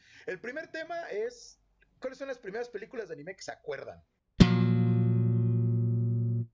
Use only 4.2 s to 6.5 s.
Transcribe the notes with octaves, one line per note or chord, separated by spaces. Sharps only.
A#2 F3 F#3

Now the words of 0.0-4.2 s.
El primer tema es, ¿cuáles son las primeras películas de anime que se acuerdan?